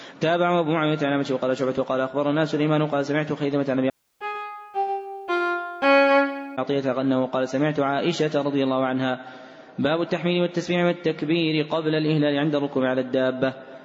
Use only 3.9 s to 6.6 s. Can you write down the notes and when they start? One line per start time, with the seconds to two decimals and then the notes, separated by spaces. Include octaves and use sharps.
4.22 G#4
4.75 G4
5.29 F4
5.82 C#4